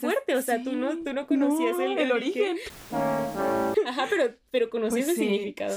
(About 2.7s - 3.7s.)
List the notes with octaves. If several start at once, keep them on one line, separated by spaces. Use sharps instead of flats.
D#3 A3 A#3 C#4
A2 G3 A3 C#4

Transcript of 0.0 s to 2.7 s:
Qué fuerte, o sea, tú no, tú no conocías el, origen.